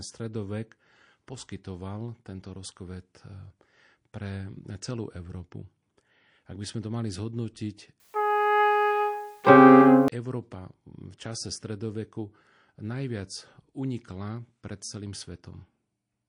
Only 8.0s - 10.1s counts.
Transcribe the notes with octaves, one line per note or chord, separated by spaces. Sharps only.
G#4
C#3 C4 G4 G#4 C5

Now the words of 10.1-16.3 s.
Európa v čase stredoveku najviac unikla pred celým svetom.